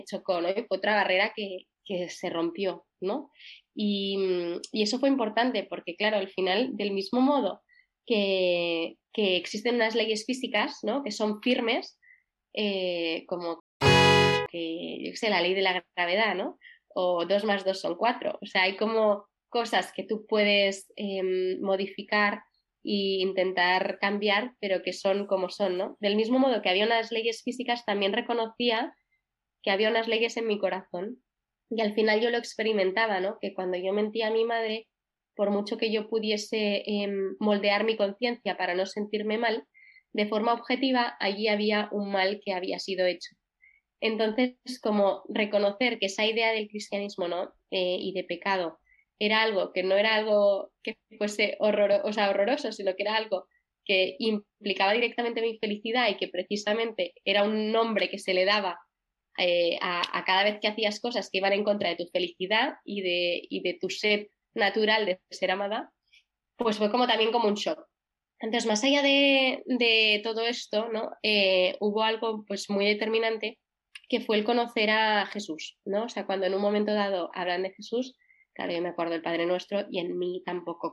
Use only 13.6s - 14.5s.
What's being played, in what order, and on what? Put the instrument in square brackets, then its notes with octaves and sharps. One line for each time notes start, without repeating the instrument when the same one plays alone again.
[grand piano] F#2 C#3 [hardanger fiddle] G#4 B4